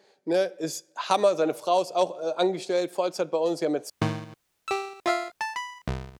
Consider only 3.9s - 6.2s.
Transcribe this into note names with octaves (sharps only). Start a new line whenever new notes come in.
A2 D#3
G4 E6
F4 E5 F5
A5
B5
C2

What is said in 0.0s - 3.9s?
ne, ist Hammer, seine Frau ist auch äh, angestellt, Vollzeit bei uns, sie haben jetzt